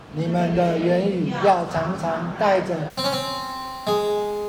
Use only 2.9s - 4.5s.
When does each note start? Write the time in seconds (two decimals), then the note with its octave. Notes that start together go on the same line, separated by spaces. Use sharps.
2.98 C4
3.04 C#4
3.13 C4
3.87 G#3